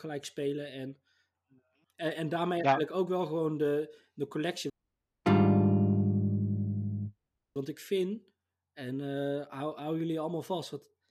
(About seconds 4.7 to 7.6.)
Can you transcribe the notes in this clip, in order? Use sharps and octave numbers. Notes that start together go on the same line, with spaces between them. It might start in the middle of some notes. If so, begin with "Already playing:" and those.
G#2 D#3 G3 D4 F4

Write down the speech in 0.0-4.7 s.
gelijk spelen. En, en, en daarmee ja. eigenlijk ook wel gewoon de, de collectie.